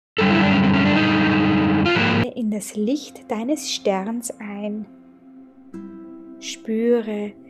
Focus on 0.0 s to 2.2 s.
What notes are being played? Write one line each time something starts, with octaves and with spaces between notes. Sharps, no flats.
F#2 D3 G3 A4
E4
D4
C#4
C4
C#4
D4
D#4
F4
G#2 F3 A#3 F#4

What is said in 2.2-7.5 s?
in das Licht deines Sterns ein. Spüre,